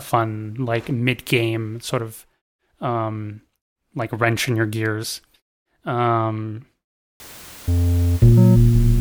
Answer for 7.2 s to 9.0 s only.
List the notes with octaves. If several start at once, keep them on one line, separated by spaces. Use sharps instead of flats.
F2
E1 A#2
F#3
D#1
D1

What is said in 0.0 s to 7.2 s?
fun like mid game sort of, um, like wrench in your gears. Um,